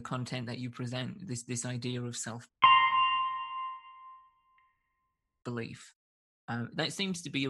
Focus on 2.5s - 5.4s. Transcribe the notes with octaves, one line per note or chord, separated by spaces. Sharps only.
A#5 C6